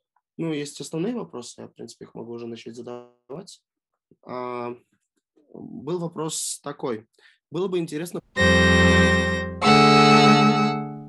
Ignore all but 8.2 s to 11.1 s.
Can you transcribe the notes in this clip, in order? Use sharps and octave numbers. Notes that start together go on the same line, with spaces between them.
F2 G3 C5 A#6
D3 A3 G#4 F#5 E6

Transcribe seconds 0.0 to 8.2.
Ну, есть основные вопросы, я, в принципе, их могу уже начать задавать. А, был вопрос такой. Было бы интересно